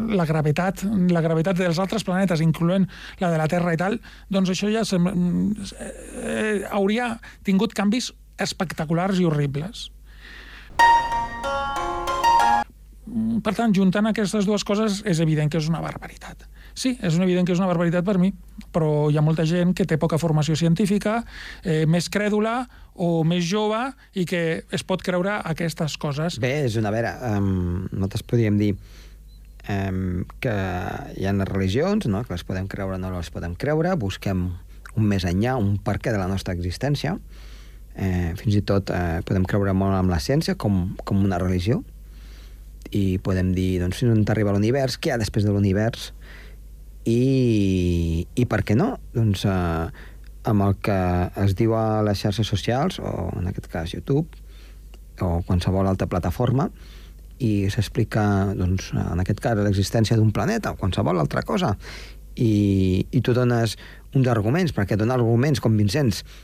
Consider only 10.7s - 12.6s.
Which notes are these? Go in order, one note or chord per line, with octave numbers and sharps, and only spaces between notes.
C3 A#5
A#3
C#4
F3
C#3 C6
A#5
A#3 G#5